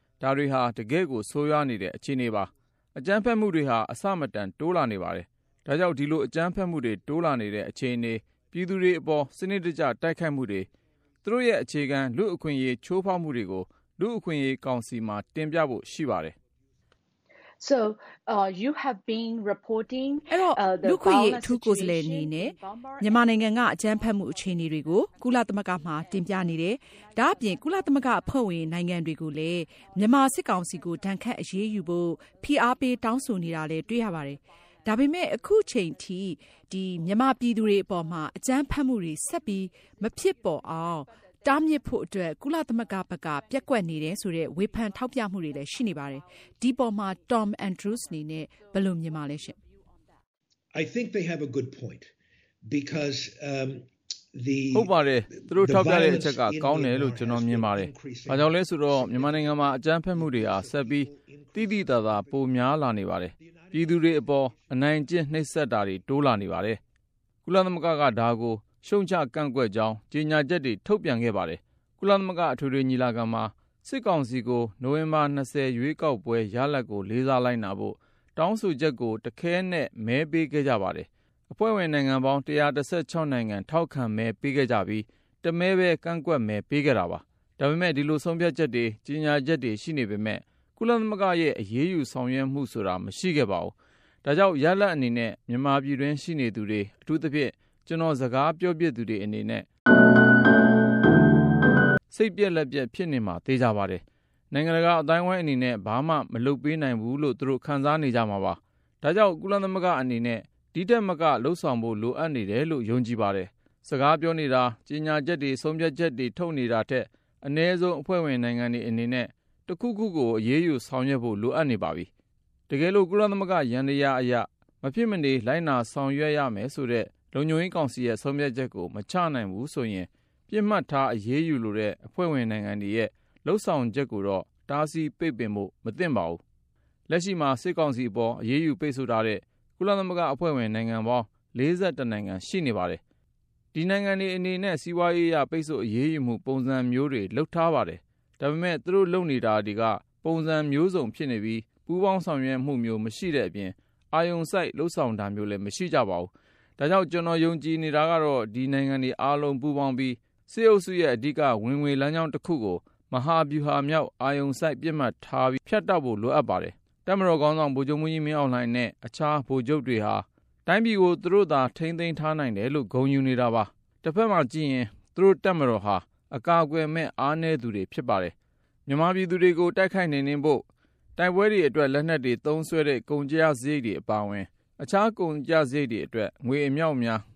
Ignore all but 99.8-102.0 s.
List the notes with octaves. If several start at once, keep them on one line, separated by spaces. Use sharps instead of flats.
B2 F#3 A3 C#4 F#6
F#6
B2 A3 C#4 G6
E2 D3 F#3 A3 G6
C#3 G3 B3 G6
F#6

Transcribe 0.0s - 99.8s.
ဒါတွေဟာ တကယ့်ကို ဆိုးရွားနေတဲ့ အခြေအနေပါ။အကြမ်းဖက်မှုတွေဟာ အဆမတန် တိုးလာနေပါတယ်။ဒါကြောင့် ဒီလို အကြမ်းဖက်မှုတွေ တိုးလာနေတဲ့ အခြေအနေပြည်သူတွေအပေါ် စနစ်တကျ တိုက်ခိုက်မှုတွေသူတို့ရဲ့ အခြေခံ လူအခွင့်အရေး ချိုးဖောက်မှုတွေကိုလူအခွင့်အရေးကောင်စီမှာ တင်ပြဖို့ရှိပါတယ် So, uh, you have been reporting အဲ့တော့ uh, the လူ့ခွင့်ရေးအ violent ထူးကိုယ်စားလှယ်အနေ situation နဲ့ in Burma မြန်မာနိုင်ငံကအကြမ်းဖက်မှုအခြေအနေတွေကိုကုလသမဂ္ဂမှာတင်ပြနေတယ်။ဒါအပြင်ကုလသမဂ္ဂအဖွဲ့ဝင်နိုင်ငံတွေကိုလည်းမြန်မာစစ်ကောင်စီကိုဒဏ်ခတ်အရေးယူဖို့ဖိအားပေးတောင်းဆိုနေတာလည်းတွေ့ရပါတယ်။ဒါပေမဲ့အခုချိန်ထိဒီမြန်မာပြည်သူတွေအပေါ်မှာအကြမ်းဖက်မှုတွေဆက်ပြီးမဖြစ်ပေါ်အောင်တားမြစ်ဖို့အတွက် ကုလသမဂ္ဂဘက်ကပြက်ကွက်နေတယ်ဆိုတဲ့ ဝေဖန်ထောက်ပြမှုတွေလည်း ရှိနေပါတယ်။ ဒီပေါ်မှာ Tom Andrews အနေနဲ့ ဘယ်လိုမြင်ပါလဲရှင်။ I think they have a good point because um, the ဟုတ်ပါတယ် သူတို့ထောက်ပြတဲ့အချက်က ကောင်းတယ်လို့ ကျွန်တော်မြင်ပါတယ်။ ဒါကြောင့်လဲဆိုတော့ မြန်မာနိုင်ငံမှာ အကြမ်းဖက်မှုတွေဟာ ဆက်ပြီးတိတိတသာ ပိုများလာနေပါတယ်။ပြည်သူတွေအပေါ် အနိုင်ကျင့် နှိပ်စက်တာတွေ တိုးလာနေပါတယ်။ကုလသမဂ္ဂက ဒါကိုရှုံချကန့်ကွက်ကြောင်း ကြေညာချက်တွေ ထုတ်ပြန်ခဲ့ပါတယ်။ကုလသမဂ္ဂ အထွေထွေညီလာခံမှာ စစ်ကောင်စီကို နိုဝင်ဘာ20ရွေးကောက်ပွဲရလဒ်ကို လေးစားလိုက်နာဖို့ တောင်းဆိုချက်ကို တခဲနဲ့မဲပေးခဲ့ကြပါတယ်။ အဖွဲ့ဝင်နိုင်ငံပေါင်း116နိုင်ငံ ထောက်ခံမဲပေးခဲ့ကြပြီး တမဲပဲ ကန့်ကွက်မဲ ပေးခဲ့တာပါဒါပေမဲ့ ဒီလိုဆုံးဖြတ်ချက်တွေ ကြီးညာချက်တွေ ရှိနေပေမဲ့ကုလသမဂ္ဂရဲ့ အရေးယူဆောင်ရွက်မှုဆိုတာ မရှိခဲ့ပါဘူးဒါကြောင့် ရလတ်အနေနဲ့ မြန်မာပြည်တွင်း ရှိနေသူတွေ အထူးသဖြင့်ကျွန်တော်စကားပြောပြသူတွေအနေနဲ့